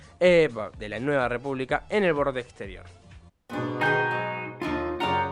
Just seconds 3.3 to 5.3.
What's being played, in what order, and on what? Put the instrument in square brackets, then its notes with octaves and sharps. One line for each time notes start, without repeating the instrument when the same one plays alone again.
[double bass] G#2 B2 [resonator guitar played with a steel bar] B3 D4
[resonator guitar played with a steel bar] D#3 B3 G#4 [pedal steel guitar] D#4 G#5 G6
[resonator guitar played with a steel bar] F#3
[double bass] D#2 [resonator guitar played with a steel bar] D3 F3 D#4 [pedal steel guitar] F4
[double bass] F#2 C#3 [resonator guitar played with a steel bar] F4 G4 D5 [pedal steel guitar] F#5 A#5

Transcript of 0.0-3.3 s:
eh, de la Nueva República, en el borde exterior.